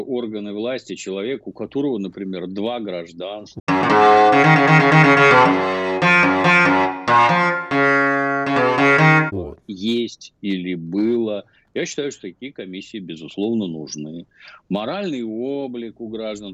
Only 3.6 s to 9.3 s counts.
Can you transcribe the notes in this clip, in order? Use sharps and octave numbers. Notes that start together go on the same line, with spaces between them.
F#2
A#2
G#2
C#3
D#3
C#3
D#3
C#3
D#3
C#3
C#3
B2
F#2
F3
F#2
F3
F#2
A#2
F3
C#3
C#3
B2
C#3
D#3